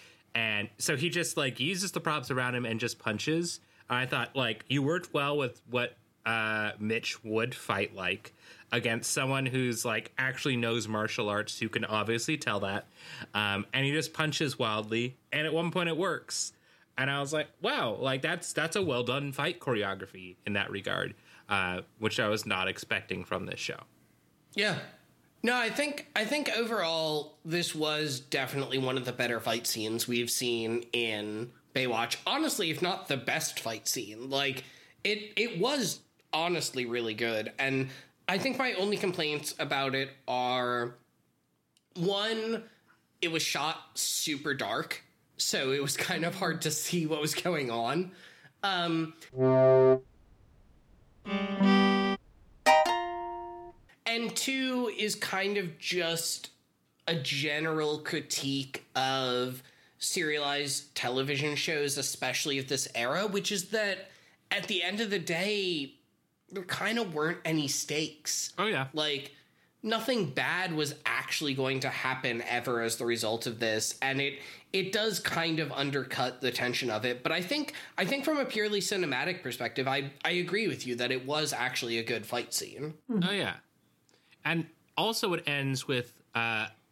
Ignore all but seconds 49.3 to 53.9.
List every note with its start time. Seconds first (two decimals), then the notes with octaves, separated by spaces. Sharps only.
49.35 C3
51.26 G3 G#3
51.60 G3 B3 G4
52.66 D#5 G5 A#5 B5
52.86 F4 A#5